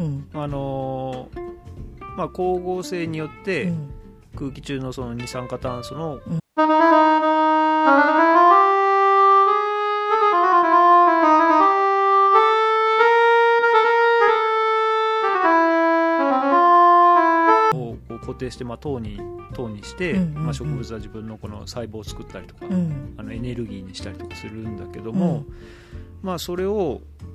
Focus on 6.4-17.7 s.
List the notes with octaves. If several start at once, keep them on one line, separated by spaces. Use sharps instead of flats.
D#4
D#4
E4
D#4
D#4
C#4
D4
D#4
E4
F4
G4
G#4
A4
G#4
F4
F#4
F4
E4
F4
E4
D#4
E4
D#4
G4
A4
A#4
A#4
A4
A#4
G#4
A4
G4
F#4
E4
C#4
C4
C#4
F4
E4
A4